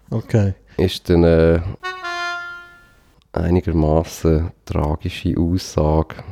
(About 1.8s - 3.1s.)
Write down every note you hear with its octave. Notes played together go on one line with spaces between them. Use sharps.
F#4
F4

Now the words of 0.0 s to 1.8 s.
Okay. Ist dann eine